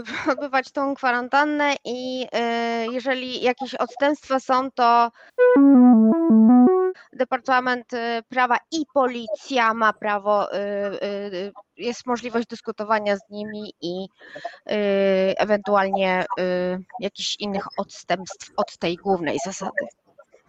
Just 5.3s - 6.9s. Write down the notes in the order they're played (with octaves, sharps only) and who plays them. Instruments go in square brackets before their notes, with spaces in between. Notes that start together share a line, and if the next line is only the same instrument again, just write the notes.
[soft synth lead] B4
C#4
B3
A3
E4
A3
B3
F#4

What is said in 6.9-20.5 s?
Departament Prawa i Policja ma prawo, jest możliwość dyskutowania z nimi i ewentualnie jakichś innych odstępstw od tej głównej zasady.